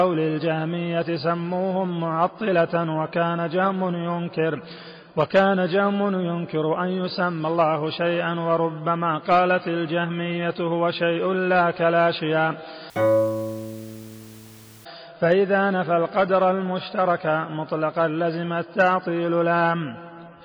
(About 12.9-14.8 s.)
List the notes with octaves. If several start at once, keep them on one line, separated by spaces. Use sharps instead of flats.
A2 F#5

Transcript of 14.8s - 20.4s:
فإذا نفى القدر المشترك مطلقا لزم التعطيل لام